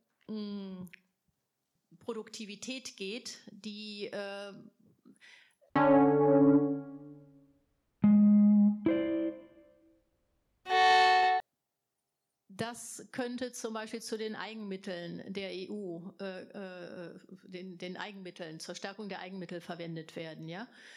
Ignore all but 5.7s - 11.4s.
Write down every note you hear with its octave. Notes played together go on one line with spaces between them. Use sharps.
D3 C#4
G#3
E4 C5 D5
F#4 A4